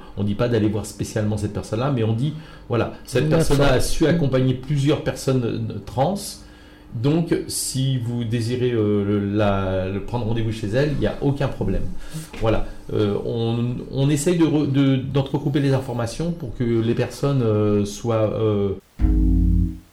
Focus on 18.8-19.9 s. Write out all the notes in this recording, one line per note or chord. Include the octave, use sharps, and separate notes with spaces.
G#1 F2